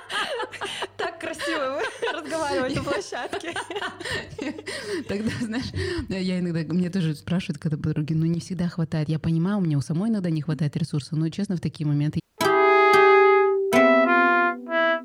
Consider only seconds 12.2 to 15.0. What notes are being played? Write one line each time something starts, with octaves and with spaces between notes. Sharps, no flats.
E4 G4 G#4
G4
B3 C4 E5
F4
E4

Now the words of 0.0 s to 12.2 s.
так красиво разговаривать на площадке. Тогда, знаешь, я иногда, мне тоже спрашивают, когда подруги, ну не всегда хватает. Я понимаю, у меня у самой иногда не хватает ресурсов, но, честно, в такие моменты